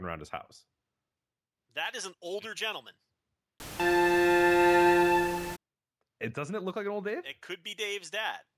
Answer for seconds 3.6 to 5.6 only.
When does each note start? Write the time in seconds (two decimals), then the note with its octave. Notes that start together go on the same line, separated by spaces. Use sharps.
3.80 F3 A5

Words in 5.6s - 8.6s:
It doesn't it look like an old Dave? It could be Dave's dad.